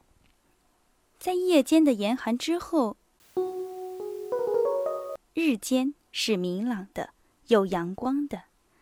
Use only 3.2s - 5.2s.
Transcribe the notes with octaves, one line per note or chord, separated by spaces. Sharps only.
F#4
G#4
B4
A#4
G#4
A#4
C#5
D#5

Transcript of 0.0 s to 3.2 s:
在夜间的严寒之后。